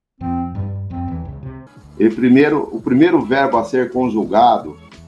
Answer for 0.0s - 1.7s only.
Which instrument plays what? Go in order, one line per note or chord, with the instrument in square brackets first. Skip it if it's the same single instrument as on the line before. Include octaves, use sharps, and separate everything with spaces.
[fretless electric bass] F2 F3 [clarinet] C4
[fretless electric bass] G2 G3
[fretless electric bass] F2 F3 [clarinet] C4
[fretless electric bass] E2 E3
C#2 C#3
C3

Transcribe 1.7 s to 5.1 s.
Ele primeiro, o primeiro verbo a ser conjugado,